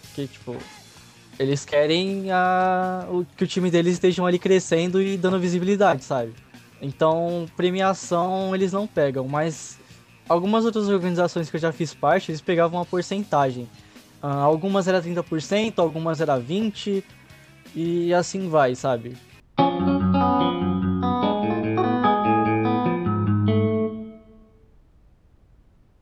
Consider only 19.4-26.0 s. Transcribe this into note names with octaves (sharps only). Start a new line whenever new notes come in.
F3 C#4
F#2
C#4
F#2
C#4
B3
F3
F#2
F#2
B3
G#3 D4
A2
F4
A2
F#4
B3
G#3 G#4
A2
A2
B3
F3
G#2
G#2
A3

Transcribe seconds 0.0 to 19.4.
Porque, tipo, eles querem a, o, que o time deles estejam ali crescendo e dando visibilidade, sabe? Então, premiação eles não pegam, mas algumas outras organizações que eu já fiz parte, eles pegavam uma porcentagem. Uh, algumas era 30%, algumas era 20%, e assim vai, sabe?